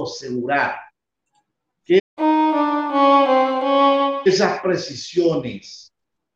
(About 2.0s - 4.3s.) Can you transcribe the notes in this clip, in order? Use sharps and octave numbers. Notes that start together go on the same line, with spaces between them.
D#4
D4
C#4
C4
C#4